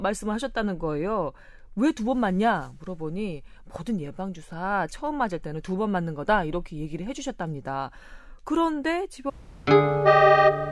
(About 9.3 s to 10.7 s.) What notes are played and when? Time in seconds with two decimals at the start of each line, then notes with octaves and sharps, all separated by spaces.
9.67 D3 G#4
10.05 G4 D#5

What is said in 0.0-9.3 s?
말씀을 하셨다는 거예요. 왜두번 맞냐? 물어보니 모든 예방 주사 처음 맞을 때는 두번 맞는 거다 이렇게 얘기를 해 주셨답니다. 그런데 집에